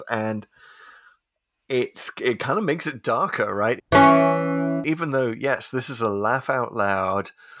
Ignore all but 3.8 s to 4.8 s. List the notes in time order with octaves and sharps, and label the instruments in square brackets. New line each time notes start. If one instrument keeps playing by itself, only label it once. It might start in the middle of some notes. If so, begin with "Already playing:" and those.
[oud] E3 C#4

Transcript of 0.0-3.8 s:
And it's it kind of makes it darker, right?